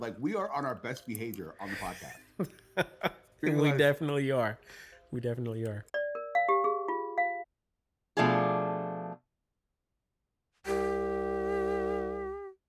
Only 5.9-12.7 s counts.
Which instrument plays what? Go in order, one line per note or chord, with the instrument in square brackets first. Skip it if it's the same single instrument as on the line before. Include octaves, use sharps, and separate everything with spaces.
[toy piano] D5
A#4
F5
G4
G#4
F4
F5
[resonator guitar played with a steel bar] B2 F3 A3 D4 F4 G#4
[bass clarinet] C2 [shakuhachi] G4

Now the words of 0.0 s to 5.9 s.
Like we are on our best behavior on the podcast. we definitely are. We definitely are.